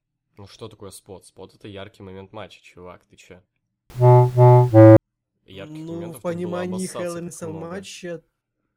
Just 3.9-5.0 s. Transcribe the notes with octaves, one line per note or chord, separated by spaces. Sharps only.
B2
B2
A2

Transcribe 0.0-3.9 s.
Ну что такое спот? Спот это яркий момент матча, чувак, ты чё?